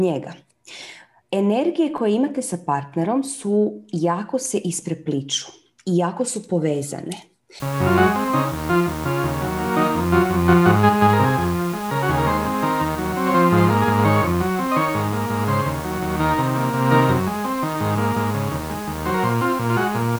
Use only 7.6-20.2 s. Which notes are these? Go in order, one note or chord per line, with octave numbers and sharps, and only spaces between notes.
C#3
F#2
F4
G#3 F#4
C4
C#3 D#4
D#2
F3 F4
D#2
C#3 F4
D#2
F#3
A#3
D#3 D#4
F2
F#3 F4
F2
F3 F#4
G#2 F#4
G#3 G#4
G#2 G#4
A#4
C3
G#4
F2
F3
G#3
C#3 A#4
F#4
D#2 G#4
A#4
G#3 C5
C4
D#3 A#4
D#2
F#3
C4
C#5
F3 C5
G#2
C5
A#3
G#4
G#2
D#3 C#5
F2
F#3
C4
D#5
D#3 C#5
G#2
A#3
G#2
C#3 C5
D#2
F#3
D#2
D#3 A#4
C3
A#3
C3
D#3 A#4
F#2
G#3
C4
D#3
G#2
A#3
G#2
C#3
D#2
G#3
D#2
F#3 C5
A#4
A#2 C5
C4 F4
A#2
F4
G#3 F#4
A#2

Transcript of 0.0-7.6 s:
njega. Energije koje imate sa partnerom su jako se isprepliču i jako su povezane.